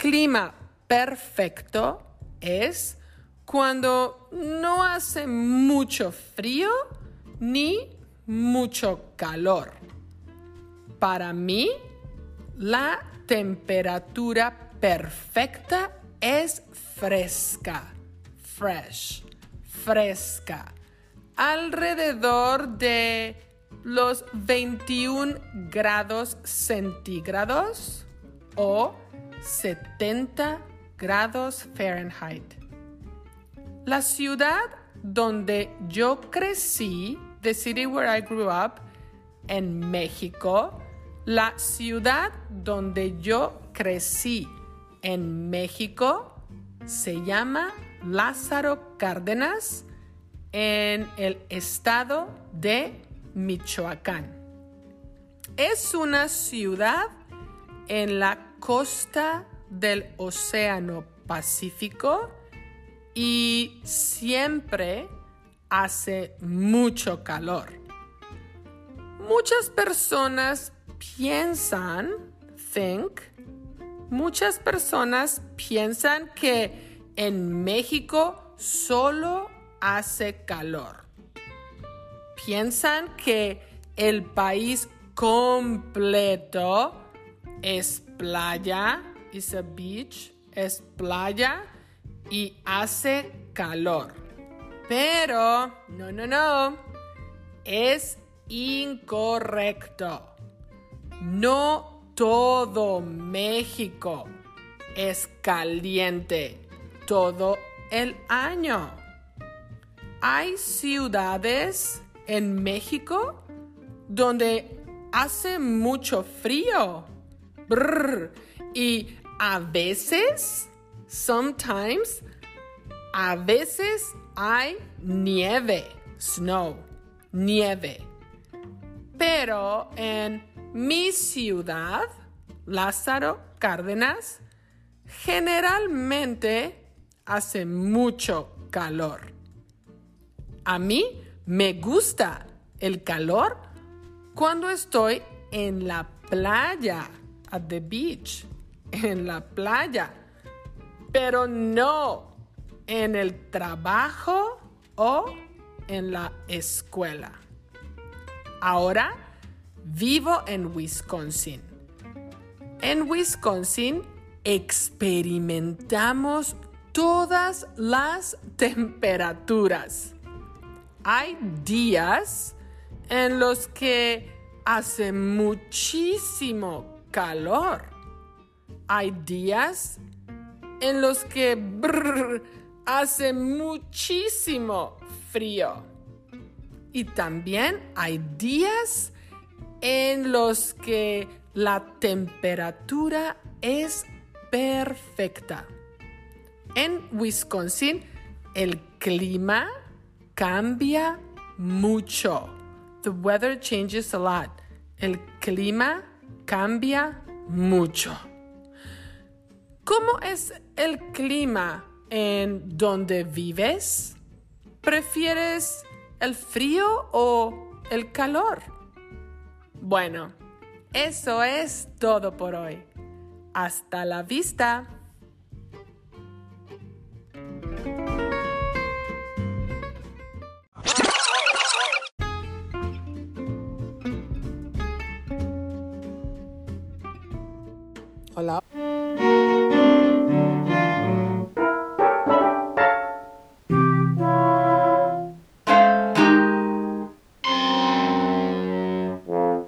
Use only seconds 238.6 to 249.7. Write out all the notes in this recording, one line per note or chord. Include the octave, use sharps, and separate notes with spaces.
D4
A#3 F#4 A#4
A3 C4 D4
D3 F#3
E3 D4 F4
A2 F#3
E4 A#4
G4 A4 A#4 C#5
C#4 D4 A4 E5 B5
G4
A4 C#5 F5 A5 A#5
C3 E3 G4
E4 F4 C#5
G#3 A3 C#4 C5 F5
D#3 G#3 D#4 G4
F#2 C4 C6
F2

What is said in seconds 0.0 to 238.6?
clima perfecto es cuando no hace mucho frío ni mucho calor. Para mí, la temperatura perfecta es fresca, fresh, fresca, alrededor de los 21 grados centígrados o 70 grados Fahrenheit. La ciudad donde yo crecí, the city where I grew up, en México, la ciudad donde yo crecí en México se llama Lázaro Cárdenas en el estado de Michoacán. Es una ciudad en la costa del Océano Pacífico y siempre hace mucho calor. Muchas personas piensan, think, muchas personas piensan que en México solo hace calor piensan que el país completo es playa, is a beach, es playa y hace calor. Pero, no, no, no, es incorrecto. No todo México es caliente todo el año. Hay ciudades en México donde hace mucho frío. Y a veces, sometimes, a veces hay nieve, snow, nieve. Pero en mi ciudad, Lázaro Cárdenas, generalmente hace mucho calor. A mí me gusta el calor cuando estoy en la playa, at the beach, en la playa, pero no en el trabajo o en la escuela. Ahora vivo en Wisconsin. En Wisconsin experimentamos todas las temperaturas hay días en los que hace muchísimo calor. Hay días en los que hace muchísimo frío. Y también hay días en los que la temperatura es perfecta. En Wisconsin, el clima cambia mucho. The weather changes a lot. El clima cambia mucho. ¿Cómo es el clima en donde vives? ¿Prefieres el frío o el calor? Bueno, eso es todo por hoy. Hasta la vista. Hola,